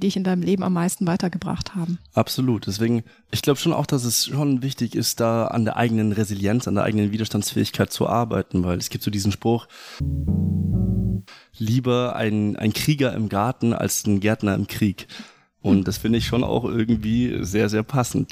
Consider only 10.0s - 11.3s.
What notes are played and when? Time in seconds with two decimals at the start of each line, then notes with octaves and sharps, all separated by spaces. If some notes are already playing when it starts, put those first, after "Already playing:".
Already playing: D#2 C#3
10.27 F#2 D#3 G#3
10.72 A#1 G#2 F#3